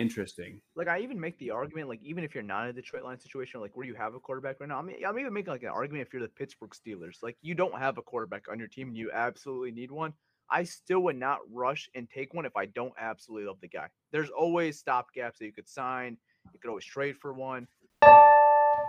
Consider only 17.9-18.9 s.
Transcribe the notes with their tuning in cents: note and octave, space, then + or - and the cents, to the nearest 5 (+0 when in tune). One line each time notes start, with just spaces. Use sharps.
D5 +0 A5 +0